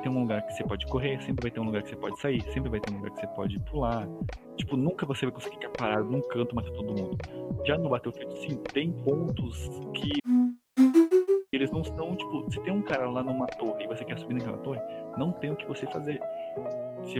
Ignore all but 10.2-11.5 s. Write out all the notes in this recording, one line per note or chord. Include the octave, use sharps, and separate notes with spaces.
B3
C4
E4
F#4
G4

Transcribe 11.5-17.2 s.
eles não estão, tipo, se tem um cara lá numa torre e você quer subir naquela torre, não tem o que você fazer. Você